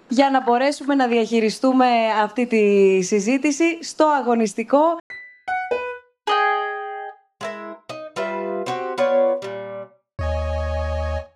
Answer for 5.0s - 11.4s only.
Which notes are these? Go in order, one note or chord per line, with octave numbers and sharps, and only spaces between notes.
B6
F#5
B4
G#4 D#5 G5
G#3 E4 A#4
D#4
G3 F4 B4 E5
C4 F#4 G4
B3 F4 C#5 D5
A#2 G3
D#2 C#5 D#5 G#5